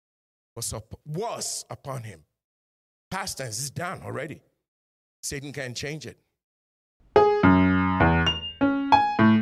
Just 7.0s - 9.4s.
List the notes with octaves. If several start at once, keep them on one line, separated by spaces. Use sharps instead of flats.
G#4
F#2
E2
F7
C#4
G#5
A2